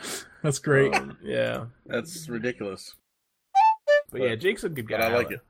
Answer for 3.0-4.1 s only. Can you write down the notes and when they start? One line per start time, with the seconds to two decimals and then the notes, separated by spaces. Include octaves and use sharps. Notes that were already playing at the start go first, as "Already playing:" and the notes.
3.55 G5
3.60 A5
3.88 D5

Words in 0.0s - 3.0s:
That's great. Um, yeah. That's ridiculous.